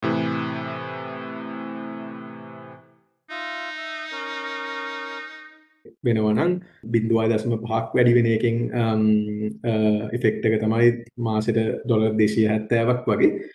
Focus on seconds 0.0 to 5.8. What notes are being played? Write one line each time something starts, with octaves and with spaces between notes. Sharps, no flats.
A2 C3 E3
D#4 F4 E5
E5
C#4 A#4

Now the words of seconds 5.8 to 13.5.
වෙනවනම් බිඳුවයි දශම පහක් වැඩි වෙන එකෙන් um, uh, ඉෆෙක්ට් එක තමයි මාසෙට ඩොලර් 270ක් වගේ